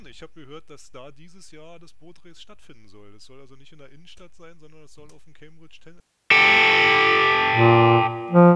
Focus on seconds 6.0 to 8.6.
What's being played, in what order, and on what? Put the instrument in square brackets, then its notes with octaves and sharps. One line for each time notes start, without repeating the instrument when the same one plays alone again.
[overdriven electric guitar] G4 A4
[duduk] A#2
F3